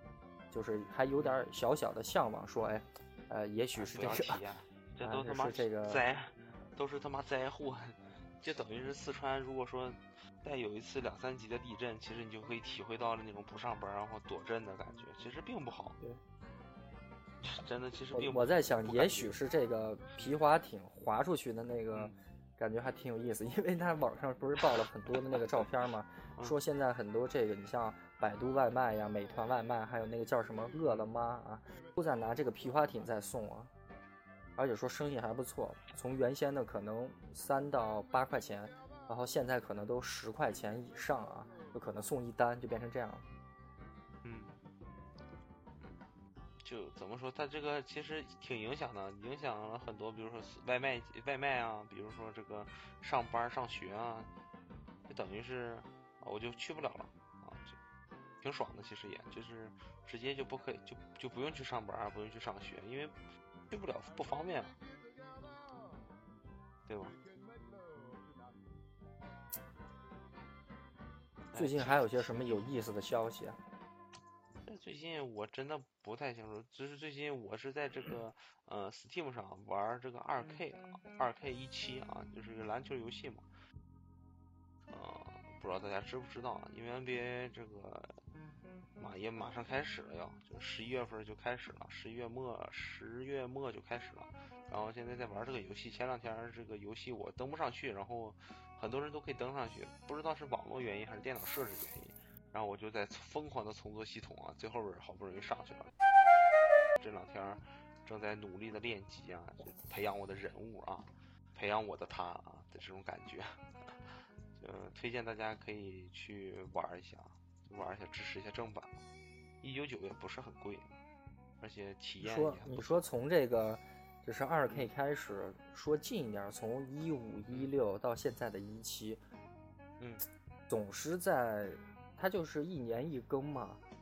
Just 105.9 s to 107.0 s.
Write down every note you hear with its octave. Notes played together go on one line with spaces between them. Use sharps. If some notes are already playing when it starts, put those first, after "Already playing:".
G5
G5
F5
D#5
D5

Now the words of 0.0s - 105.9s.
就是还有点小小的向往，说，哎，呃，也许是这个，这都他妈这个灾，都是他妈灾祸，就等于是四川，如果说再有一次两三级的地震，其实你就可以体会到了那种不上班然后躲震的感觉，其实并不好。对，真的，其实并我在想，也许是这个皮划艇划出去的那个。感觉还挺有意思，因为他网上不是爆了很多的那个照片吗？说现在很多这个，你像百度外卖呀、美团外卖，还有那个叫什么饿了么啊，都在拿这个皮划艇在送啊，而且说生意还不错，从原先的可能三到八块钱，然后现在可能都十块钱以上啊，就可能送一单就变成这样了。嗯。就怎么说，它这个其实挺影响的，影响了很多，比如说外卖外卖啊，比如说这个上班上学啊，就等于是啊，我就去不了了啊，就挺爽的。其实也就是直接就不可以，就就不用去上班，不用去上学，因为去不了不方便，对吧？最近还有些什么有意思的消息啊？最近我真的不太清楚，只是最近我是在这个 呃 Steam 上玩这个二 K 二 K 一七啊，就是个篮球游戏嘛。呃，不知道大家知不知道啊？因为 NBA 这个 马也马上开始了，要就十一月份就开始了，十一月末十月末就开始了。然后现在在玩这个游戏，前两天这个游戏我登不上去，然后很多人都可以登上去，不知道是网络原因还是电脑设置原因。然后我就在疯狂的重做系统啊，最后边好不容易上去了。